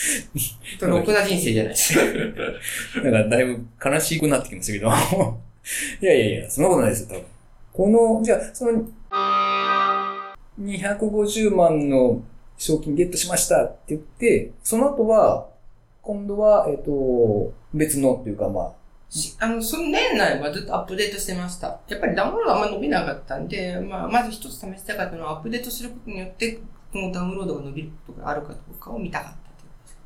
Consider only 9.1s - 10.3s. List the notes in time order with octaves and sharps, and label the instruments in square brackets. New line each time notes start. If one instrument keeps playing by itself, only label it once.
[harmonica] G3 G4 D#6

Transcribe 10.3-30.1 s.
250万の 賞金ゲットしましたって言って、その後は、今度は、えっ、と、別のっていうか、まあ、しあの、その年内はずっとアップデートしてました。やっぱりダウンロードあんま伸びなかったんで、まあ、まず一つ試したかったのはアップデートすることによって、このダウンロードが伸びることがあるかどうかを見たかった。